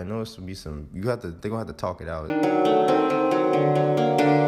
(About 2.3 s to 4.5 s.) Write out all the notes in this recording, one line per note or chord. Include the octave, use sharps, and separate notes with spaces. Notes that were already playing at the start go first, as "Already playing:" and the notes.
Already playing: D#3 D4
F#3
A3
D#3 C4
D#3
F#3
D3
F#3
A#3
D3 D4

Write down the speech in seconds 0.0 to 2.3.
I know it's gonna be some. You have to. They're gonna have to talk it out.